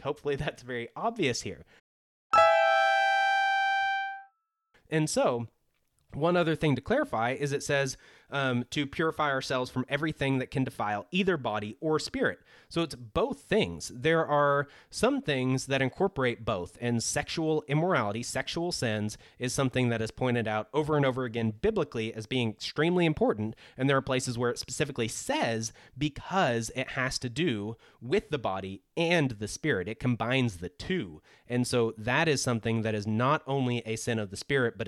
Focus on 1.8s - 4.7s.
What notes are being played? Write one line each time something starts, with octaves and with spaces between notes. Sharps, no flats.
E5 G5 G#5 E6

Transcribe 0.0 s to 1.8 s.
Hopefully, that's very obvious here.